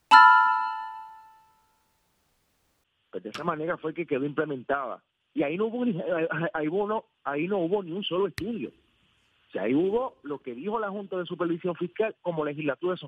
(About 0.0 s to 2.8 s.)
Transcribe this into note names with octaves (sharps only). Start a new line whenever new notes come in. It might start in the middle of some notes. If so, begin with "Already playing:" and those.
A5 B5 E6 F6 A6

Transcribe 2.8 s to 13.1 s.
Pues de esa manera fue que quedó implementada. Y ahí no hubo ahí, no, ahí no hubo ni un solo estudio. O sea, ahí hubo lo que dijo la Junta de Supervisión Fiscal como legislatura, eso